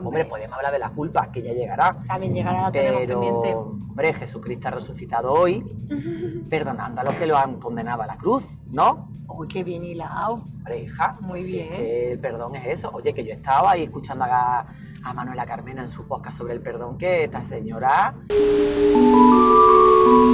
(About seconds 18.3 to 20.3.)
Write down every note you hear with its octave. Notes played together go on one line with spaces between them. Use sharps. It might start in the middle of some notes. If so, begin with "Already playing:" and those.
Already playing: G#4
D4
D4
G#4
B3 A5
A4 B5
F#4 D6
A4 D6
F#4 C#6
A4
B3 B5